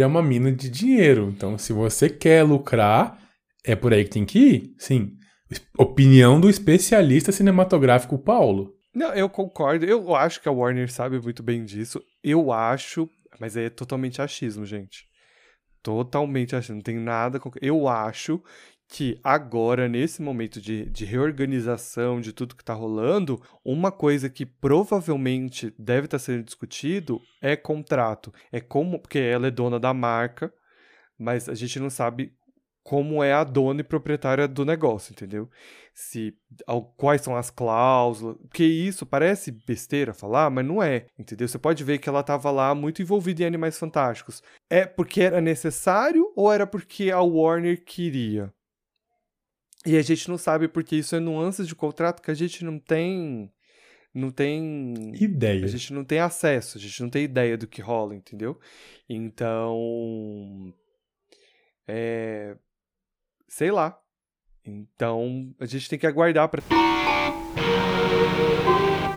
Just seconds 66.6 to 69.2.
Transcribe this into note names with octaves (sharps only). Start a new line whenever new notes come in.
D4 E4 F#4 A#5
G#5 A5
F2 D#3 F#3 A#4
F#4 G4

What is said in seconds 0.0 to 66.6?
é uma mina de dinheiro. Então, se você quer lucrar, é por aí que tem que ir? Sim. Opinião do especialista cinematográfico Paulo. Não, eu concordo. Eu acho que a Warner sabe muito bem disso. Eu acho. Mas aí é totalmente achismo, gente. Totalmente achismo. Não tem nada. com- Eu acho que agora, nesse momento de, de reorganização de tudo que tá rolando, uma coisa que provavelmente deve estar sendo discutido é contrato. É como. Porque ela é dona da marca, mas a gente não sabe como é a dona e proprietária do negócio, entendeu? Se ao- quais são as cláusulas, porque isso parece besteira falar, mas não é, entendeu? Você pode ver que ela estava lá muito envolvida em Animais Fantásticos. É porque era necessário ou era porque a Warner queria? E a gente não sabe porque isso é nuances de contrato que a gente não tem não tem Ideia. a gente não tem acesso, a gente não tem ideia do que rola, entendeu? Então. É. Sei lá. Então, a gente tem que aguardar pra